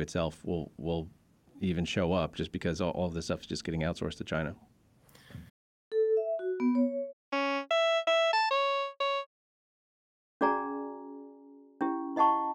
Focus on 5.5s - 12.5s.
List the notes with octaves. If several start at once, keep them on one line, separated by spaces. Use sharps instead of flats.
A4
E5
F#4
B3
C#5
C#4
E5
E5
A5
C#5
C#5
C#4 F#4 G#4 D5 G#5 A#5
C#4 E4 G4
E4 D#5 F#5 A5 C#6